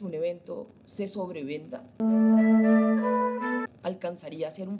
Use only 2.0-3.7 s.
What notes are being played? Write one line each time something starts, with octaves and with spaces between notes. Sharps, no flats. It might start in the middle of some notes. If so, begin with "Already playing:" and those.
Already playing: A3
D5
E5
D5
C#5
B4
B3 A4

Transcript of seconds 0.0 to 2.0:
un evento se sobrevenda